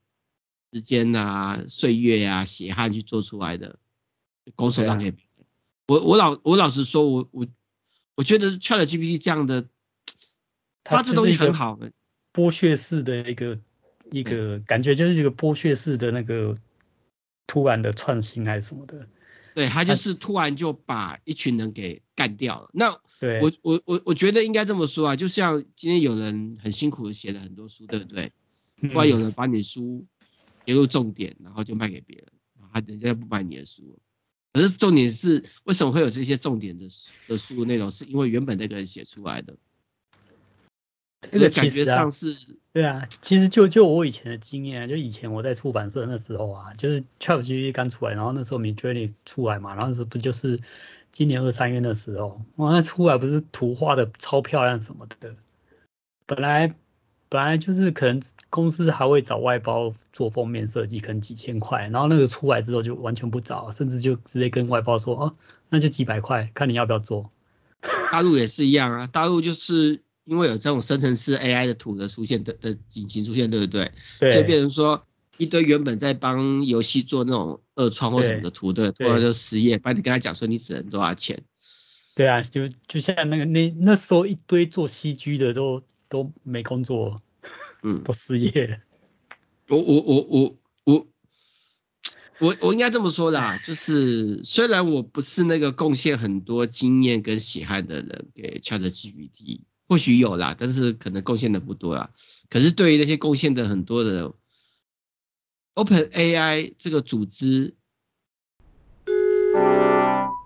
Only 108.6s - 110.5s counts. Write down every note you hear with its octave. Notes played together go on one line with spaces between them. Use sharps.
F#4 G#4
C3 G3 D4
B5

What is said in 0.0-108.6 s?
时间啊、岁月啊、血汗去做出来的，拱手让给别人。啊、我我老我老实说，我我 我觉得 ChatGPT 这样的，它这东西很好的，剥削式的一个。一个感觉就是一个剥削式的那个突然的创新还是什么的，对，他就是突然就把一群人给干掉了。那我我我我觉得应该这么说啊，就像今天有人很辛苦的写了很多书，对不对？不然有人把你书列入重点，然后就卖给别人，然后人家不买你的书。可是重点是为什么会有这些重点的的书内容？是因为原本那个人写出来的。这个感觉上是，对啊，其实就就我以前的经验啊，就以前我在出版社那时候啊，就是 ChatGPT 刚出来，然后那时候 Midjourney 出来嘛，然后是不就是 今年二三月的时候，哇，那出来不是图画的超漂亮什么的，本来本来就是可能公司还会找外包做封面设计，可能几千块，然后那个出来之后就完全不找，甚至就直接跟外包说，哦，那就几百块，看你要不要做。大陆也是一样啊，大陆就是。因为有这种生成式 AI 的图的出现的的引擎出现，对不对？对。就变成说一堆原本在帮游戏做那种二创或什么的图的，突然就失业，把你跟他讲说你只能多少钱？对啊，就就像那个那那时候一堆做 CG 的都都没工作，嗯， 都失业了。我我我我我 我我应该这么说的啊，就是虽然我不是那个贡献很多经验跟血汗的人给 ChatGPT。或许有啦，但是可能贡献的不多啦。可是对于那些贡献的很多的 OpenAI 这个组织，